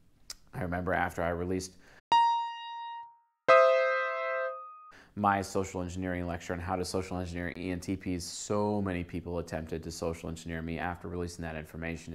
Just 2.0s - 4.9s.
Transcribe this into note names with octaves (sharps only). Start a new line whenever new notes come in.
A#5
C5 E5 D#6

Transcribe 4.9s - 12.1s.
my social engineering lecture on how to social engineer ENTPs, so many people attempted to social engineer me after releasing that information.